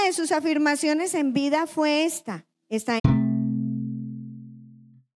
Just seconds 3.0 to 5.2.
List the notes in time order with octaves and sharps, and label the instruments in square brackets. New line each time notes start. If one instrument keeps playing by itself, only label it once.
[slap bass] C3 A3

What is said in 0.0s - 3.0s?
de sus afirmaciones en vida fue esta. Está